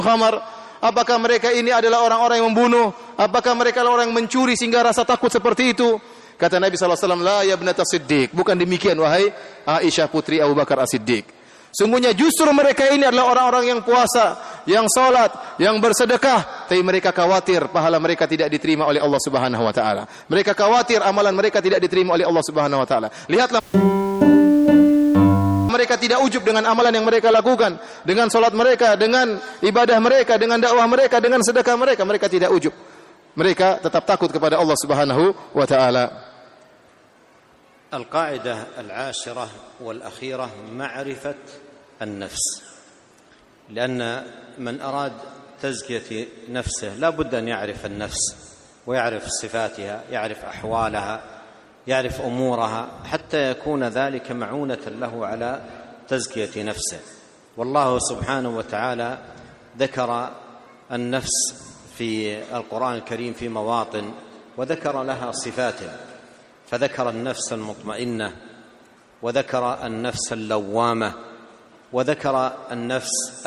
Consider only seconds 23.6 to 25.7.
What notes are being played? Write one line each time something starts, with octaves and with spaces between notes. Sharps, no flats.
G3
D4
D4
G2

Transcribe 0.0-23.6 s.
khamar? Apakah mereka ini adalah orang-orang yang membunuh? Apakah mereka adalah orang yang mencuri sehingga rasa takut seperti itu? Kata Nabi SAW, La ya siddiq. Bukan demikian, wahai Aisyah putri Abu Bakar as-Siddiq. Sungguhnya justru mereka ini adalah orang-orang yang puasa, yang salat, yang bersedekah, tapi mereka khawatir pahala mereka tidak diterima oleh Allah Subhanahu wa taala. Mereka khawatir amalan mereka tidak diterima oleh Allah Subhanahu wa taala. Lihatlah